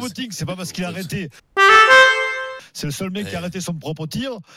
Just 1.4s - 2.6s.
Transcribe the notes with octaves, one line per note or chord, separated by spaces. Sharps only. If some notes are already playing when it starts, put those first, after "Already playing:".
G4
A4
C5